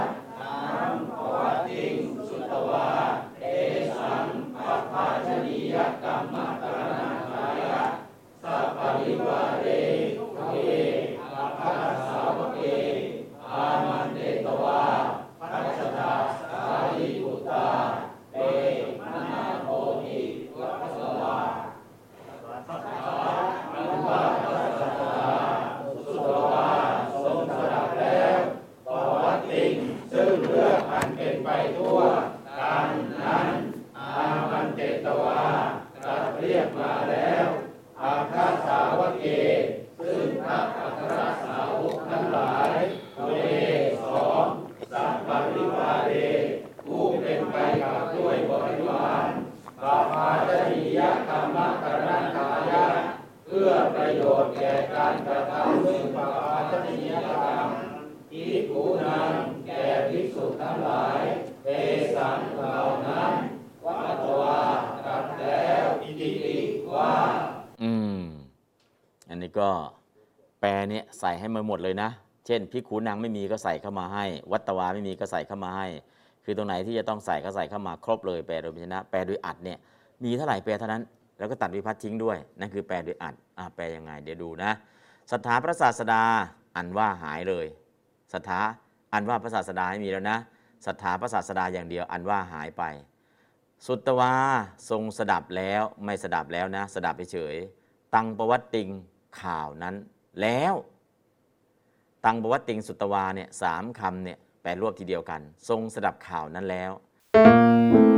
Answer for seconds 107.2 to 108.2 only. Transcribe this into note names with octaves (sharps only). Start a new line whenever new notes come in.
A3
A#2 A#3
A3 C4 E4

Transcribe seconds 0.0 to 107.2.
ธรรมวติงสุตวาเอสังปัปาชนียกรรมตรณทายะสัพพิวาเรเกอภัสสาวเกอามันเตตวาก็แปลเนี่ยใส่ให้มาหมดเลยนะเช่นพิกขูนางไม่มีก็ใส่เข้ามาให้ วัตวาไม่มีก็ใส่เข้ามาให้คือตรงไหนที่จะต้องใส่ก็ใส่เข้ามาครบเลยแปลโดยพยัญชนะแปลโดยอัดเนี่ยมีเท่าไหร่แปลเท่านั้นแล้วก็ตัดวิพัฒน์ทิ้งด้วยนั่นคือแปลโดยอัดอ่าแปลยังไง เดี๋ยวดูนะสถาพระศาสดาอันว่าหายเลยสถาอันว่าพระศาสดาไม่มีแล้วนะสถาพระศาสดาอย่างเดียว อันว่าหายไปสุตวาทรงสดับแล้วไม่สดับแล้วนะ สดับเฉยตังประวัติติงข่าวนั้นแล้วตังประวัติติงสุตวาเนี่ยสามคำเนี่ยแปลรวบทีเดียวกัน ทรงสดับข่าวนั้นแล้ว